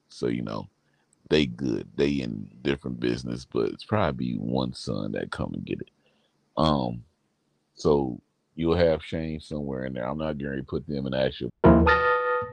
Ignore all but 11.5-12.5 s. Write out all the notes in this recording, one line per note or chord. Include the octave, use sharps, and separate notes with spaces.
D#2 F3 E4 F4 A#4
B4 A5 D#6 F6 A6 A#6